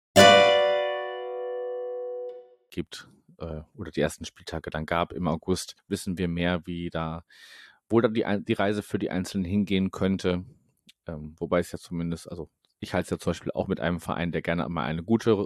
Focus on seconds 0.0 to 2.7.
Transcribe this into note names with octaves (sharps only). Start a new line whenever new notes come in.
F#4 B4 C5 D5 F5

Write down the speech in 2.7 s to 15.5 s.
gibt äh, oder die ersten Spieltage dann gab im August, wissen wir mehr, wie da wo dann die, die Reise für die Einzelnen hingehen könnte. Ähm, wobei es ja zumindest, also ich halte es ja zum Beispiel auch mit einem Verein, der gerne mal eine gute